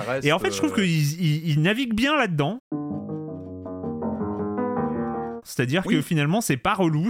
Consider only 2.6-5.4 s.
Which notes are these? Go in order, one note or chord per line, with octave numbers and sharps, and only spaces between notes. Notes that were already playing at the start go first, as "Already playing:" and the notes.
D3
G#1
D#3
F#2
F#2
F#2
D#2
F1
G#2
G#2
B3
D#2
A#2
A#3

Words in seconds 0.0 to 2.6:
et en fait je trouve euh, qu'il il, navigue bien là-dedans.